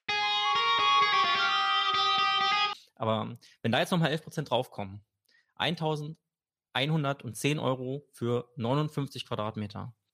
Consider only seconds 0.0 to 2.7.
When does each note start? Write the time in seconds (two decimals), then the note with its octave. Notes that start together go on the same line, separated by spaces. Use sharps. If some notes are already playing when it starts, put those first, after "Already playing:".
0.09 G#4 G#5
0.21 C6
0.33 C6
0.45 C#6
0.56 A#4
0.79 G#4
1.02 G#4
1.13 G4
1.24 F4
1.35 G4 F6
1.48 D#6
1.94 G4
2.18 G4
2.41 G4
2.52 G#4